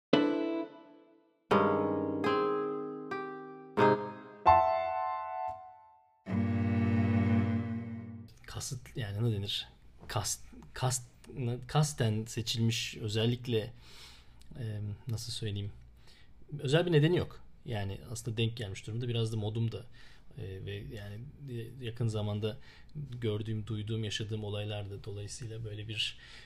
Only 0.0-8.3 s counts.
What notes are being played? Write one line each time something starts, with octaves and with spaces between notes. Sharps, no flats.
D4 E4 A4 B4 C5
G2 D#3 G#3 C#4
C4 G#4
G4
G#2 C3 D#4 G#4
E5 F#5 A5 C6
G2 A#2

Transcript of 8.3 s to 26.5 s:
kasıt yani ne denir? Kast, kast, kasten seçilmiş özellikle e, nasıl söyleyeyim? Özel bir nedeni yok. Yani aslında denk gelmiş durumda. Biraz da modum da e, ve yani yakın zamanda gördüğüm, duyduğum, yaşadığım olaylar da dolayısıyla böyle bir